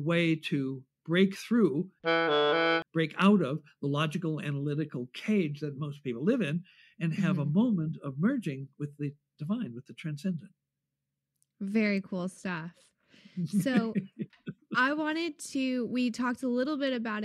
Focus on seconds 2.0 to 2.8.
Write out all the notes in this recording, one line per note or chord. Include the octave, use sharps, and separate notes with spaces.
E3
D3
E3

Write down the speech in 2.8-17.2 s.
break out of the logical analytical cage that most people live in and have mm-hmm. a moment of merging with the divine, with the transcendent. Very cool stuff. So I wanted to, we talked a little bit about